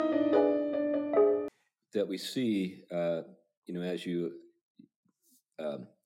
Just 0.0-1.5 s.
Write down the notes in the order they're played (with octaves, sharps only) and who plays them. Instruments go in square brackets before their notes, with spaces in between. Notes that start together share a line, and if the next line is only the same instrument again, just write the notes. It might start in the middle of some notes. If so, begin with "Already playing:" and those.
Already playing: [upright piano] D#4 E4 D#5
D4 D5
[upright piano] D4 D5 [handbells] G#4 B4 E5 G#5
[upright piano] D4 D5
D4 D5
[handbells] G#4 C5 E5